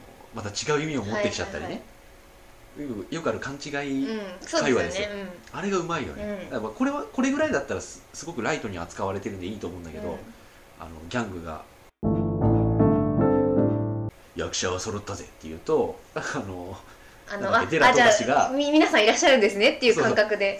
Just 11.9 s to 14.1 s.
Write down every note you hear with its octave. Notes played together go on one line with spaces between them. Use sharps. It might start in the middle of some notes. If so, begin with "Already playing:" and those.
G1 G2 E3 A3
A1 A2 A3 D4
G2 D3 A3
G2 D3 C4 A4
A2 G3 D4 G4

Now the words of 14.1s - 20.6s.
「役者は揃ったぜ」って言うとあのあのあじゃあみ皆さんいらっしゃるんですねっていう感覚で。